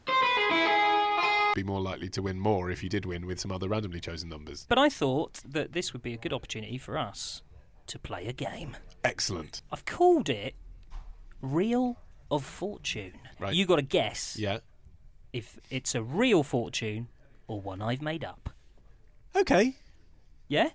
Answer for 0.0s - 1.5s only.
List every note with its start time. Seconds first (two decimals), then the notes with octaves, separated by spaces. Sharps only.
0.09 C5
0.23 B4
0.37 G#4
0.51 E4
0.66 G#4
1.18 F4
1.23 G#4